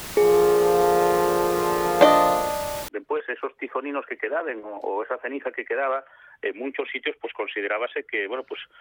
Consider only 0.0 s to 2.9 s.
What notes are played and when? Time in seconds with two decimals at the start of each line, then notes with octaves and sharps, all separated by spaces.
0.17 A#2 D3 F3 G#4
2.01 D4 D#5